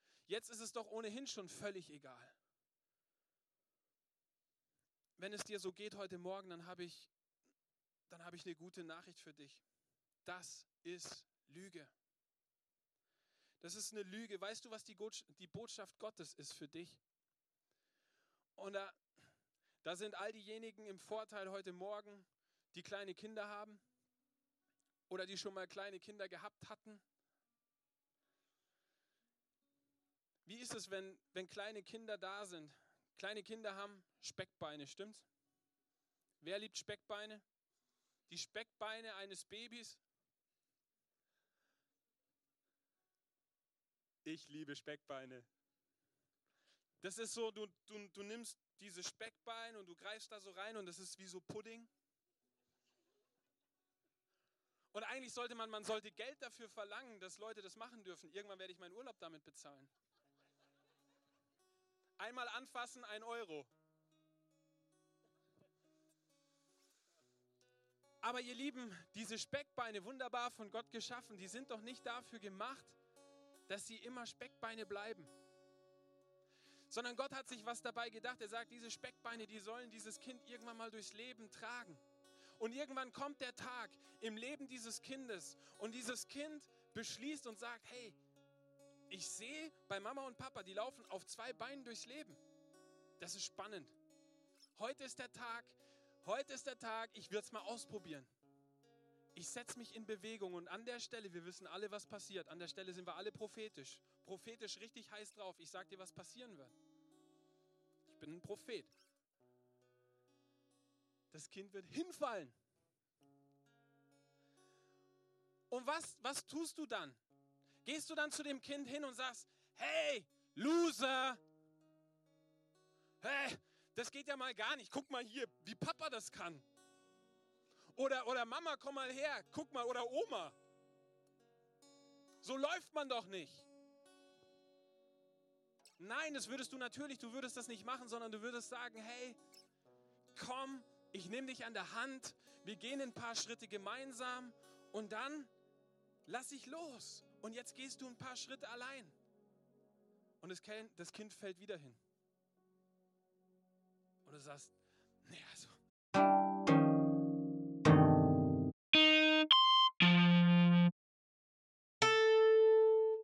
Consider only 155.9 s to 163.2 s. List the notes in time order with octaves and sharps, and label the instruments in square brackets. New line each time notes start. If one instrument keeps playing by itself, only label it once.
[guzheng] G3 D4 E4
D#3 F3 C#4
E2 G2 C3 D#3 A3
[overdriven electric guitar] D#4
C6
F3
[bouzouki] A4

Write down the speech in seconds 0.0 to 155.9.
Jetzt ist es doch ohnehin schon völlig egal. Wenn es dir so geht heute Morgen, dann habe ich, dann habe ich eine gute Nachricht für dich. Das ist Lüge. Das ist eine Lüge. Weißt du, was die, Botschaft Gottes ist für dich? Und da, da sind all diejenigen im Vorteil heute Morgen, die kleine Kinder haben oder die schon mal kleine Kinder gehabt hatten. Wie ist es, wenn, wenn kleine Kinder da sind? Kleine Kinder haben Speckbeine, stimmt's? Wer liebt Speckbeine? Die Speckbeine eines Babys Ich liebe Speckbeine. Das ist so, du, du, du nimmst diese Speckbeine und du greifst da so rein und das ist wie so Pudding. Und eigentlich sollte man, man sollte Geld dafür verlangen, dass Leute das machen dürfen. Irgendwann werde ich meinen Urlaub damit bezahlen. Einmal anfassen, ein Euro. Aber ihr Lieben, diese Speckbeine, wunderbar von Gott geschaffen, die sind doch nicht dafür gemacht, dass sie immer Speckbeine bleiben. Sondern Gott hat sich was dabei gedacht. Er sagt, diese Speckbeine, die sollen dieses Kind irgendwann mal durchs Leben tragen. Und irgendwann kommt der Tag im Leben dieses Kindes und dieses Kind beschließt und sagt, hey, ich sehe bei Mama und Papa, die laufen auf zwei Beinen durchs Leben. Das ist spannend. Heute ist der Tag, heute ist der Tag, ich würde es mal ausprobieren ich setze mich in Bewegung und an der Stelle, wir wissen alle, was passiert. An der Stelle sind wir alle prophetisch. Prophetisch richtig heiß drauf. Ich sage dir, was passieren wird. Ich bin ein Prophet. Das Kind wird hinfallen. Und was, was tust du dann? Gehst du dann zu dem Kind hin und sagst, hey, Loser, hey, das geht ja mal gar nicht. Guck mal hier, wie Papa das kann. Oder, oder Mama, komm mal her, guck mal, oder Oma. So läuft man doch nicht. Nein, das würdest du natürlich, du würdest das nicht machen, sondern du würdest sagen, hey, komm, ich nehme dich an der Hand, wir gehen ein paar Schritte gemeinsam und dann lass ich los. Und jetzt gehst du ein paar Schritte allein. Und das Kind, fällt wieder hin. Und du sagst, nee, also